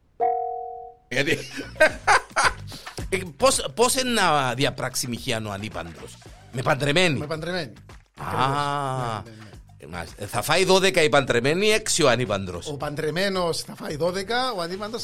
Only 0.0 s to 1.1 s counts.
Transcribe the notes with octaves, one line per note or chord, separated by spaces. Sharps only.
A#4 F5 F#5